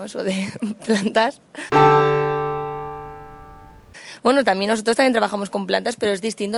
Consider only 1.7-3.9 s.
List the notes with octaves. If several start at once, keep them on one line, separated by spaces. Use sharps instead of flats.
D3 G4 A4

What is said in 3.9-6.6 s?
Bueno, también nosotros también trabajamos con plantas, pero es distinto.